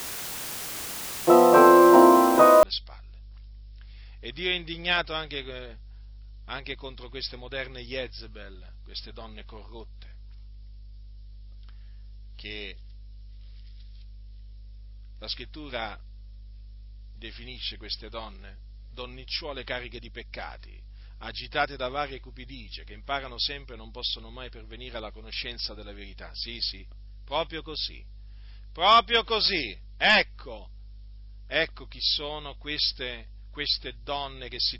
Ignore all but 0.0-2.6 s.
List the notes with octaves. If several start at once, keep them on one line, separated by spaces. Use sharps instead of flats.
F3 B3 E5
C4 A4 C5 D5
A#3 C4 E4
B4 D#5 C#6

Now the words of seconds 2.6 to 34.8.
le spalle. E Dio è indignato anche, anche contro queste moderne Jezebel, queste donne corrotte, che la scrittura definisce queste donne donnicciuole cariche di peccati, agitate da varie cupidigie, che imparano sempre e non possono mai pervenire alla conoscenza della verità. Sì, sì, proprio così, proprio così. Ecco, ecco chi sono queste, queste donne che si